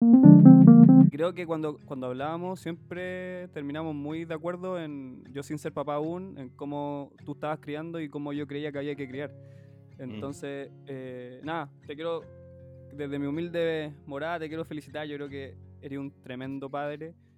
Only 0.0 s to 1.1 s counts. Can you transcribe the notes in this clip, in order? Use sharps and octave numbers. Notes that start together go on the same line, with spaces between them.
A#3
C4
D3 F3 G#3 D4
C4
A#3
C4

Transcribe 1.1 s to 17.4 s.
creo que cuando, cuando hablábamos siempre terminamos muy de acuerdo en, yo sin ser papá aún, en cómo tú estabas criando y cómo yo creía que había que criar. Entonces, eh, nada, te quiero, desde mi humilde morada, te quiero felicitar. Yo creo que eres un tremendo padre.